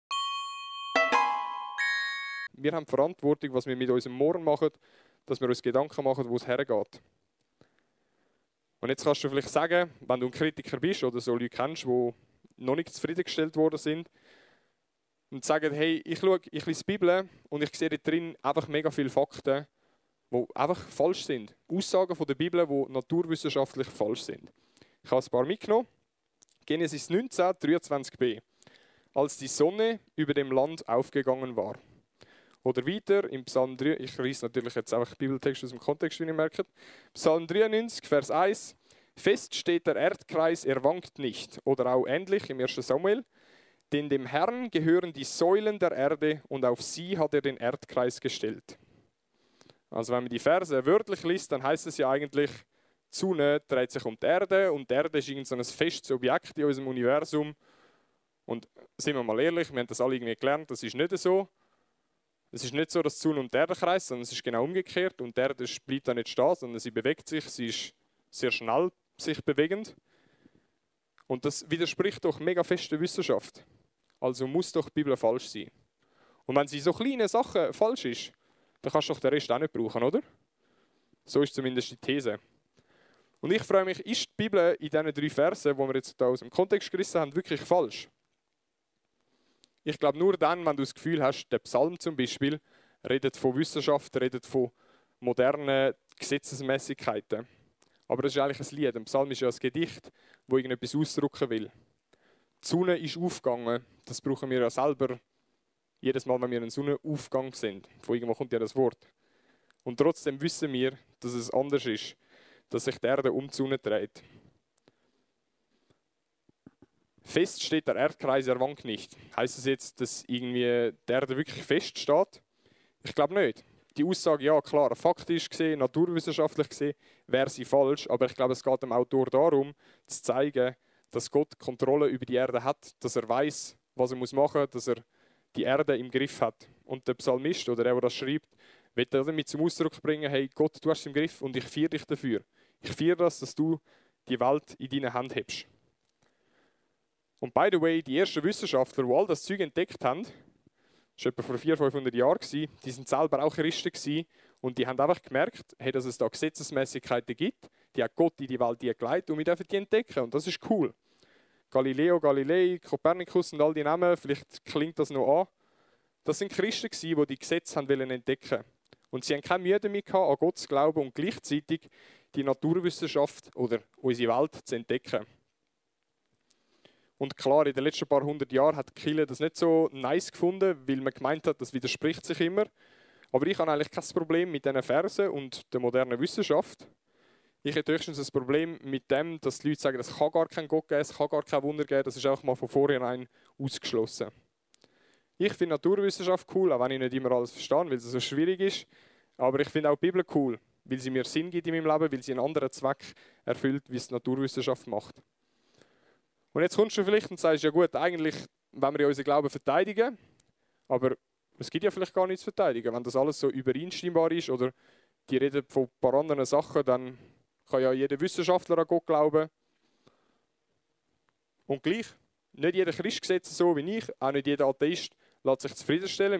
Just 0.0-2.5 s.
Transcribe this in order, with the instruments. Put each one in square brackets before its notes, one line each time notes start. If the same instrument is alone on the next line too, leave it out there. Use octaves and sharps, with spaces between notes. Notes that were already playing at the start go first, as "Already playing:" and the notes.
[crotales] C#6 G7
[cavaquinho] E5
G#5 B5 C6
[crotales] G#6 A#6 C#7